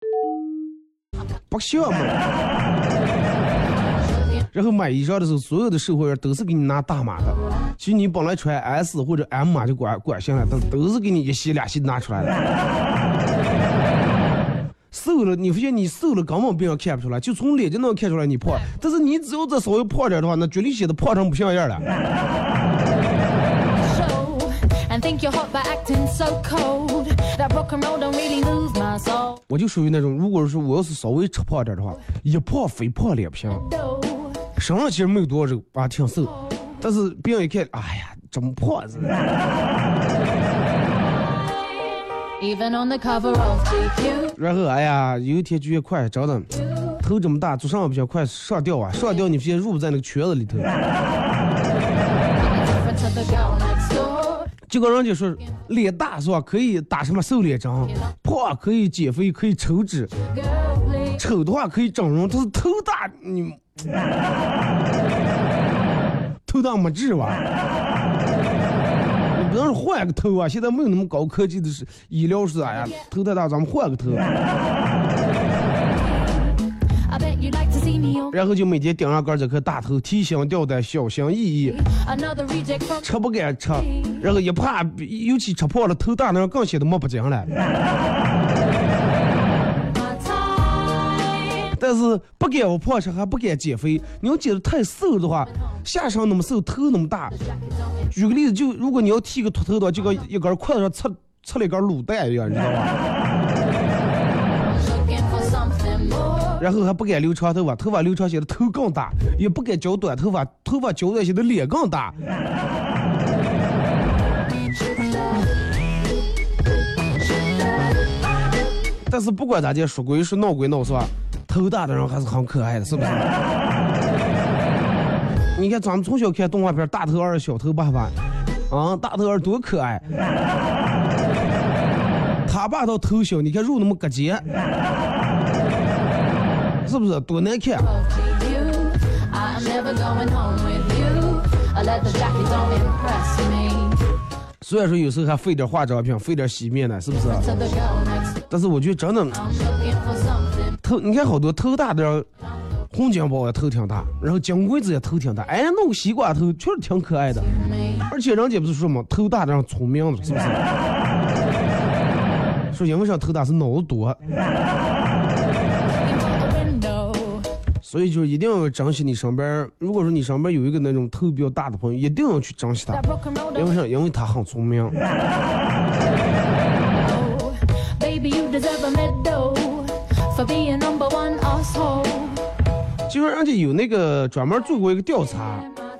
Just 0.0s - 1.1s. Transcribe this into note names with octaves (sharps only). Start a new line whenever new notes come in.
A4
F#5
D#4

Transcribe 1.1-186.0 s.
不像嘛。然后买衣裳的时候，所有的售货员都是给你拿大码的。其实你本来穿 S 或者 M 码就管管行了，但都是给你一系两系拿出来的。瘦了，你发现你瘦了根本别人看不出来，就从脸就能看出来你胖。但是你只要再稍微胖点的话，那绝对显得胖成不像样了。我就属于那种，如果说我要是稍微吃胖点的话，一胖非胖脸不行。身上其实没有多少肉，啊，挺瘦，但是别人一看，哎呀，这么胖子。然后，哎呀，有一天觉得快，真的，头这么大，做啥不行，快上吊啊！上吊，你现在入不在那个圈子里头。结果人家说，脸大是吧？可以打什么瘦脸针，胖可以减肥，可以抽脂，丑的话可以整容。但是头大，你头大没治吧？你不能换个头啊！现在没有那么高科技的是医疗是啥呀？头太大，咱们换个头。然后就每天顶上杆这颗大头，提心吊胆，小心翼翼，吃不敢吃，然后一怕，尤其吃胖了头大，那样更显得没不精了。但是不敢我胖吃，还不敢减肥。你要减得太瘦的话，下身那么瘦，头那么大。举个例子，就如果你要剃个秃头的话，就跟一根筷子上插插了一根卤蛋一样，你知道吧？然后还不敢留长头发，头发留长显得头更大；也不敢剪短头发，头发剪短显得脸更大。但是不管咋地，说归说，闹归闹，是吧？头大的人还是很可爱的，是不是？你看咱们从小看动画片，大头儿、小头爸爸，啊，大头儿多可爱。他爸倒头小，你看肉那么疙结。是不是多难看？虽然说有时候还费点化妆品，费点洗面奶，是不是？但是我觉得真的头，你看好多头大的人，洪金宝也头挺大，然后金龟子也头挺大，哎，弄个西瓜头确实挺可爱的。而且人家不是说嘛，头大的人聪明，是不是？说因为啥头大是脑子多。所以就一定要珍惜你身边。如果说你身边有一个那种头比较大的朋友，一定要去珍惜他，因为啥？因为他很聪明。就说人家有那个专门做过一个调查，